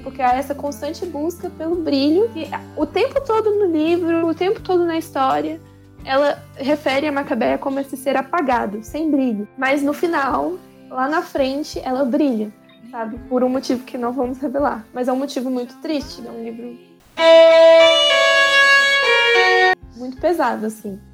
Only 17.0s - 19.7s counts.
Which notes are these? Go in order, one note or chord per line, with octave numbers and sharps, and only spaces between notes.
E4
E4
D5
C#5
A#4
F#4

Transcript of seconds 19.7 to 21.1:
muito pesado, assim.